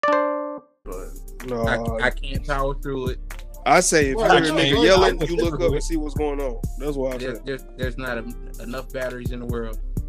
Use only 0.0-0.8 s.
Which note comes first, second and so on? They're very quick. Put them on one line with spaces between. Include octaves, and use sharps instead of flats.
D5 D4 C5